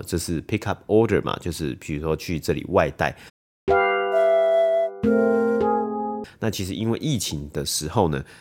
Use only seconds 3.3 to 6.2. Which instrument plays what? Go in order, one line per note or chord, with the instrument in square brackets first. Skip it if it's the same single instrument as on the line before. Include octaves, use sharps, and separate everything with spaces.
[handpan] G4 B4 F5
[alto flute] E5
[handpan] A3 C4 [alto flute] A#4
[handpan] G#4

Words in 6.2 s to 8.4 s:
那其实因为疫情的时候呢，